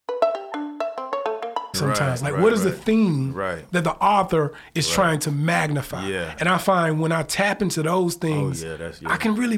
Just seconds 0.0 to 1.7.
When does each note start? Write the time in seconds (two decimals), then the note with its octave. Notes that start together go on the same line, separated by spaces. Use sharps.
0.09 B4
0.22 E5
0.35 G4
0.54 D4
0.80 E5
0.98 C4
1.13 C#5
1.26 A3
1.42 A#3
1.56 B5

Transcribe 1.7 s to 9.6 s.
sometimes. Right, like, right, what is the theme Right. that the author is trying to magnify? Yeah. And I find when I tap into those things, Oh, yeah, that's- I can really